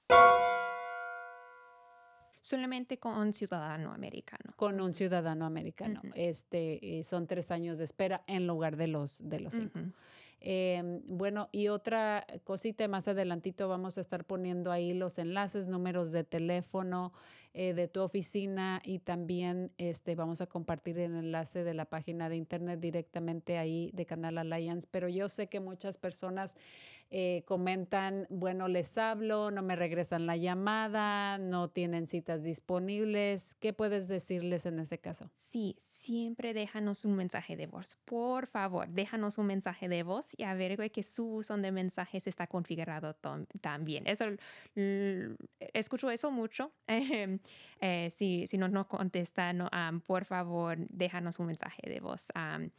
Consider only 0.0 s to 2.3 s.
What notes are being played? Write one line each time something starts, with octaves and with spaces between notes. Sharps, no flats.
B4 F5 C#6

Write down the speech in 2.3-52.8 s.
Solamente con un ciudadano americano. Con un ciudadano americano, este, eh, son tres años de espera en lugar de los, de los cinco. Eh, bueno, y otra cosita, más adelantito vamos a estar poniendo ahí los enlaces, números de teléfono eh, de tu oficina y también este, vamos a compartir el enlace de la página de internet directamente ahí de Canal Alliance. Pero yo sé que muchas personas eh, comentan, bueno, les hablo, no me regresan la llamada, no tienen citas disponibles. ¿Qué puedes decirles en ese caso? Sí, siempre déjanos un mensaje de voz. Por favor, déjanos un mensaje de voz y averigüe que su buzón de mensajes está configurado también. Eso, escucho eso mucho. Em, eh, si, si no nos contestan, no, am, por favor, déjanos un mensaje de voz.